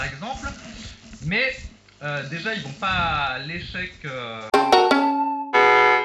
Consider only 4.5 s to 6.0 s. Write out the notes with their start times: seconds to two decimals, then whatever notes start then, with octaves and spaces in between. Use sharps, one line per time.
4.54 C#3 C4 A5
4.72 F#4 A#4
4.91 C#4
5.54 B2 G#4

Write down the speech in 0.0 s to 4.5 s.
exemple, mais déjà, ils vont pas à l'échec.